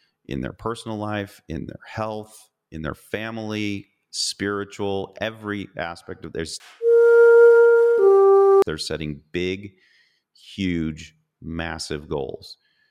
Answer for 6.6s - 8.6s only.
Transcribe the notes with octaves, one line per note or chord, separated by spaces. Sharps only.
A#4
G4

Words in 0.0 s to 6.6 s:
in their personal life, in their health, in their family, spiritual, every aspect of this,